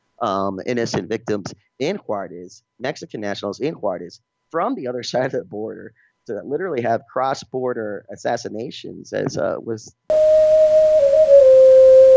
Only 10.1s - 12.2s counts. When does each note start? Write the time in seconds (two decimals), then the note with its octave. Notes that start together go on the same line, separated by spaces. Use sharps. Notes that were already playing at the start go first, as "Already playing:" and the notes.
Already playing: D#5
10.99 C#5
11.13 D#5
11.26 C#5
11.40 C5